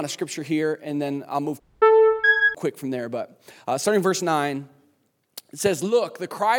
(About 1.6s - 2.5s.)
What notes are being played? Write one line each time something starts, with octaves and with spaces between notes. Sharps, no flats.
A4
G#6